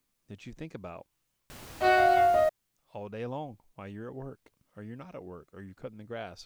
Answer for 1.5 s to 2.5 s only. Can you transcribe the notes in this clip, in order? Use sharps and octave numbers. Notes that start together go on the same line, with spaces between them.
F#4 D#5
F5
F5
D#5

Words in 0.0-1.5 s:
that you think about